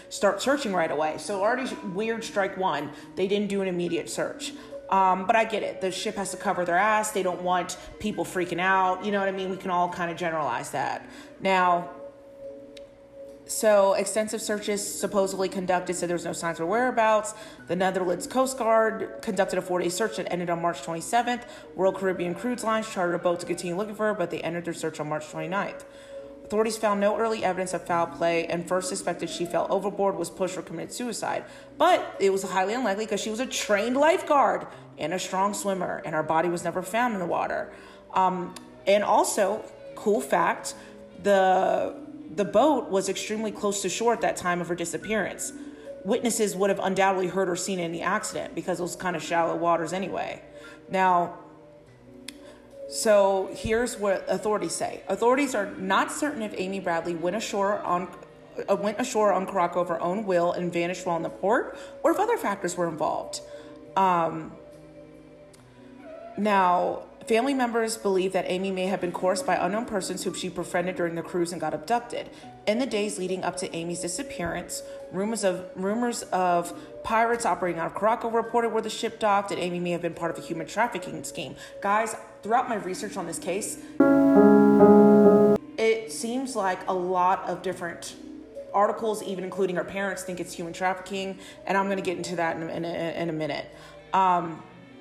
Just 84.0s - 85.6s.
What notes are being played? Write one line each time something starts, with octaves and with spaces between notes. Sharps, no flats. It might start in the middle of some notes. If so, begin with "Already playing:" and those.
Already playing: C#4 E4
G#3
G#3
G#3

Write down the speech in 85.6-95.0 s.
it seems like a lot of different articles, even including her parents, think it's human trafficking, and I'm going to get into that in, in, in a minute. Um,